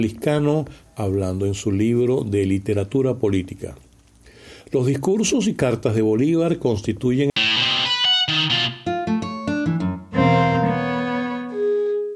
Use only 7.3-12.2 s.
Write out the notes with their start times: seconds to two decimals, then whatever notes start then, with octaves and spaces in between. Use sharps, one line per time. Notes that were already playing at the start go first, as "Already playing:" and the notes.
7.37 A2
7.57 B2 C4
7.85 B4
8.05 F#5
8.28 D#3
8.50 B2 F4
8.86 F4
9.07 A3
9.22 C#5
9.47 D4
9.66 E3
9.80 F#2
10.13 E2 B2 C4 A#4 F5
10.65 B3 C#5
11.52 G#4